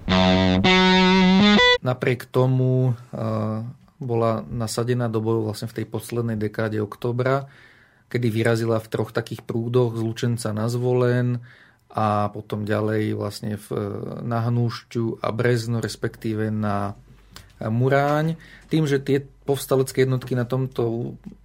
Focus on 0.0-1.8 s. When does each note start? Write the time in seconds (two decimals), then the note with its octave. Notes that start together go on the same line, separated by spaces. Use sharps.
0.09 F#2
0.65 F#3
1.40 G#3
1.58 B4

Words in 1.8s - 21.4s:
Napriek tomu bola nasadená do boju vlastne v tej poslednej dekáde oktobra, kedy vyrazila v troch takých prúdoch z Lučenca na Zvolen, a potom ďalej vlastne v, na Hnúšťu a Brezno, respektíve na Muráň. Tým, že tie povstalecké jednotky na, tomto,